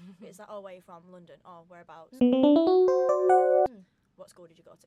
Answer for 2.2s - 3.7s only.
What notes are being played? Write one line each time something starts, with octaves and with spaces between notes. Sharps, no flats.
B3
C4
D4
E4
F#4
C5
D5
F#5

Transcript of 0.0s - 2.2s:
It's like, oh, where are you from? London. Oh, whereabouts?